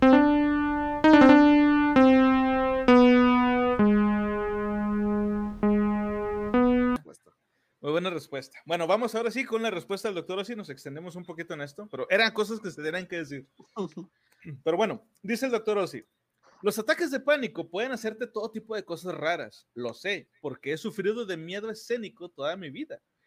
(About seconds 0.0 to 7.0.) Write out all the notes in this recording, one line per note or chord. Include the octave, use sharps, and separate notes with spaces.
C4
D4
D#4
D4
C4
D4
C4
B3
G#3
G#3
B3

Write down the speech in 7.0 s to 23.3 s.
respuesta. Muy buena respuesta. Bueno, vamos ahora sí con la respuesta del doctor Ossi. Nos extendemos un poquito en esto, pero eran cosas que se tenían que decir. Pero bueno, dice el doctor Ossi. Los ataques de pánico pueden hacerte todo tipo de cosas raras. Lo sé, porque he sufrido de miedo escénico toda mi vida.